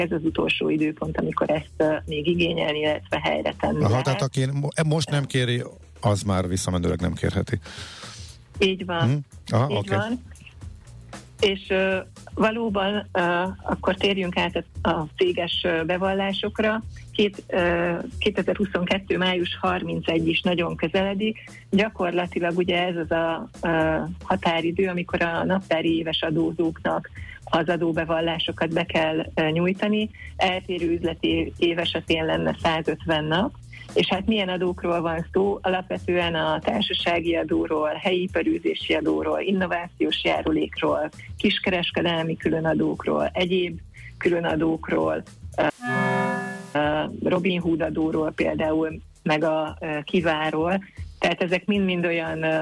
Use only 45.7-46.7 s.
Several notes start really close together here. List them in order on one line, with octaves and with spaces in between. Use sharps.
B3 C3 G3 F3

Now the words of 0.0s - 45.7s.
ez az utolsó időpont, amikor ezt még igényelni, illetve helyre tenni Aha, lehet. tehát aki most nem kéri, az már visszamenőleg nem kérheti. Így van. Hmm. Aha, Így okay. van. És Valóban akkor térjünk át a céges bevallásokra. Két, 2022. május 31 is nagyon közeledik. Gyakorlatilag ugye ez az a határidő, amikor a naptári éves adózóknak az adóbevallásokat be kell nyújtani. Eltérő üzleti év esetén lenne 150 nap és hát milyen adókról van szó? Alapvetően a társasági adóról, helyi iparűzési adóról, innovációs járulékról, kiskereskedelmi különadókról, egyéb különadókról,